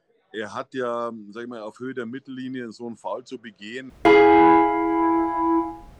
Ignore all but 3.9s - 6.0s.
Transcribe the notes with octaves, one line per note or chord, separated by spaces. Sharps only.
E4 G#4 F5 G#5 B5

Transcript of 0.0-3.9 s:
er hat ja, sag ich mal, auf Höhe der Mittellinie so einen Foul zu begehen.